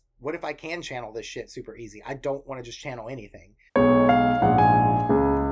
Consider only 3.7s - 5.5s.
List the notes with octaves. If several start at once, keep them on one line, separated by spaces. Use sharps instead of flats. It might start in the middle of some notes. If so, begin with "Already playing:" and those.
B1 B2 G#3 C#5
F5
A#1 G#2 F3 F#5
G#5
C#2 C#3 G#3